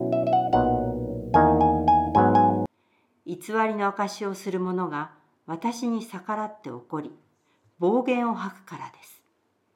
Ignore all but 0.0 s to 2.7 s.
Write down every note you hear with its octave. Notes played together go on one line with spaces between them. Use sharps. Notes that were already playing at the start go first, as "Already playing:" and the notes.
Already playing: B2 F#3 C#4 E4
E5
E5
F#5
B1 A#2 F#3 B3 D#4 F#5
E2 D#3 A#3 D#4 G#5
G#5
G#5
G#2 F#3 B3 G#5
G#5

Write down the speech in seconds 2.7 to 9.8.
偽りの証をする者が私に逆らって怒り、暴言を吐くからです。